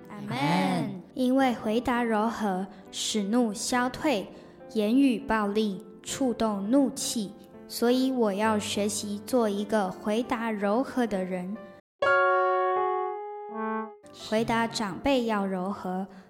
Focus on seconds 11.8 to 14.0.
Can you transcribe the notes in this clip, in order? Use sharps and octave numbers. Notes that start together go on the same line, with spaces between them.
F#4 C#5 F6
G#4
A3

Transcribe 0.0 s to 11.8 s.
阿门。因为回答柔和，使怒消退；言语暴力，触动怒气。所以我要学习做一个回答柔和的人。